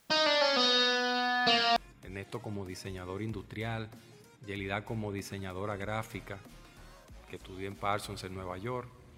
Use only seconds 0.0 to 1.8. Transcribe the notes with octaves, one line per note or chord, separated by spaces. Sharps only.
D#4
D4
C#4
B3
A#3